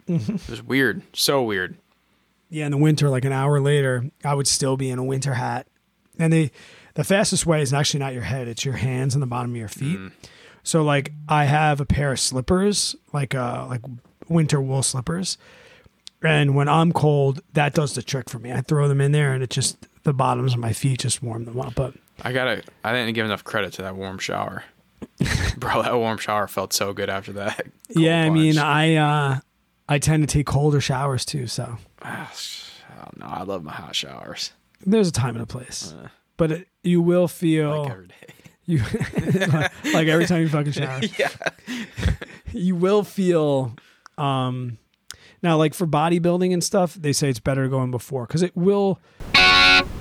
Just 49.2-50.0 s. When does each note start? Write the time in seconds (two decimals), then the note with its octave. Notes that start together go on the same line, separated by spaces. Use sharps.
49.35 C#4 F#4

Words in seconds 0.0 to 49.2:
it was weird, so weird. Yeah, in the winter, like an hour later, I would still be in a winter hat. And they the fastest way is actually not your head; it's your hands and the bottom of your feet. Mm. So, like, I have a pair of slippers, like uh, like winter wool slippers, and when I'm cold, that does the trick for me. I throw them in there, and it just the bottoms of my feet just warm them up. But I gotta. I didn't give enough credit to that warm shower, bro. That warm shower felt so good after that. yeah, I mean. I uh, I tend to take colder showers too. So Ah, sh- I. I love my hot showers. there's a time and a place, Uh, but it, you will feel like every day. You like, like every time you fucking shower. yeah. you will feel um now like for bodybuilding and stuff they say it's better going before because it will